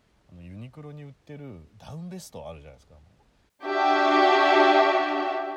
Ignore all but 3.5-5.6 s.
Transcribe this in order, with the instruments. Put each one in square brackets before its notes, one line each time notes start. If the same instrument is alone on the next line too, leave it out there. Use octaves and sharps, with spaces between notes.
[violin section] D4 F#4 G4 E5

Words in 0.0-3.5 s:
あのユニクロに売ってるダウンベストあるじゃないですか。